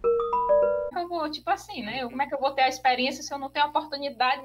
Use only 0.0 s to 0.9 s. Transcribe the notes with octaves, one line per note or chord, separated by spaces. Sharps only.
A#4
D#6
B5
D5
B4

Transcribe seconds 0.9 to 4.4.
que eu vou, tipo assim, né? Como é que eu vou ter a experiência se eu não tenho a oportunidade